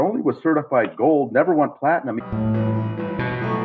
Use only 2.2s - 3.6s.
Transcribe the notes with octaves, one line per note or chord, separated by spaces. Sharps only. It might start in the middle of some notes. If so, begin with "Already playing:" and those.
Already playing: B1 B2 G3
A2
G1 G2 E3
G1 G2 E3
B2
A2 F#3 A3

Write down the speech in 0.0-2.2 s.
only was certified gold, never went platinum